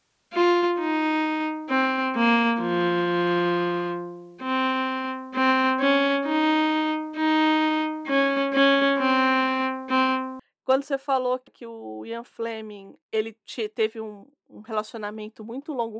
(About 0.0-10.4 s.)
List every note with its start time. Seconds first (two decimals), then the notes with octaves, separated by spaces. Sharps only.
0.33 F4
0.79 D#4
1.70 C4
2.15 A#3
2.61 F3
4.43 C4
5.35 C4
5.80 C#4
6.26 D#4
7.17 D#4
8.08 C#4
8.53 C#4
8.99 C4
9.90 C4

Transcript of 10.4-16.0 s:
Quando você falou que o Ian Fleming, ele te- teve um, um relacionamento muito longo